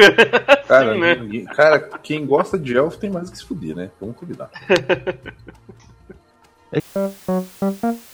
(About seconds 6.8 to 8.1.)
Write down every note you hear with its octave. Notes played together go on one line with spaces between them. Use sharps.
G3
F#3
G3
A#3